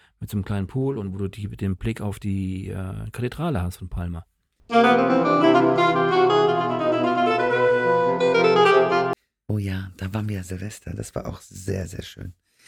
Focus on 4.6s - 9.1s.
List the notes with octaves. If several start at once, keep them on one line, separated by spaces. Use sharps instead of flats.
C3 A#3
B3
F3
C4
E3 C4
C3 D4
C3 E4
F4
E3
E3 F4
C3 G4
C3 F#4
E3 G#4
B2 F4
F4
B2
E4
B2 D#4
B2 E4
F4
B2 F4
A4
B2
B4
B2 B4
B2
F3
C3
C3 B4
A#4
F3
A4
F3 G#4
G4
C3
C3 F4